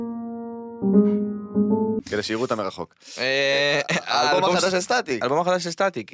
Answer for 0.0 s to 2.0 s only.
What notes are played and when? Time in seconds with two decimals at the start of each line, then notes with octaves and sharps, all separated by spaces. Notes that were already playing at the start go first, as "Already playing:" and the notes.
Already playing: A#3
0.82 G3
0.93 G#3
1.55 G#3
1.70 A3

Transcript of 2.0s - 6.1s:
כדי שיראו אותה מרחוק. אה, האלבום החדש של סטטיק. האלבום החדש של סטטיק.